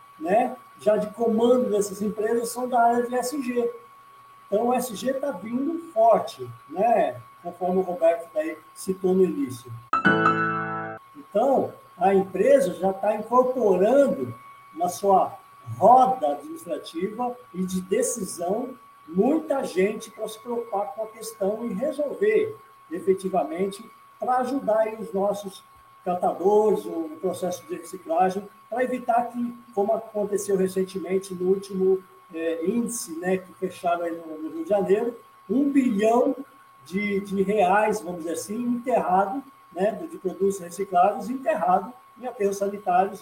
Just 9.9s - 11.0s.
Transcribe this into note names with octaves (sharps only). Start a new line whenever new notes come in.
E6
A2 E3 A3 F#6
E6